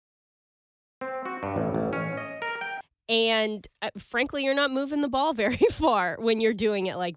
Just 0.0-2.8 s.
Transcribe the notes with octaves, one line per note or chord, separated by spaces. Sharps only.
C4
F#4
G2
A1
A1
C#4
D#5
A#4
G5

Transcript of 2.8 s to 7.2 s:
And uh, frankly, you're not moving the ball very far when you're doing it like